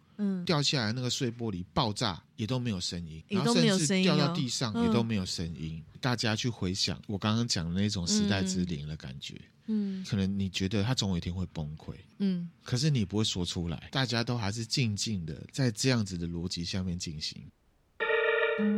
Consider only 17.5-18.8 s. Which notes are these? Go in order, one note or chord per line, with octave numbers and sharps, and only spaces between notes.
A4 A#4 D5 D#5
G#3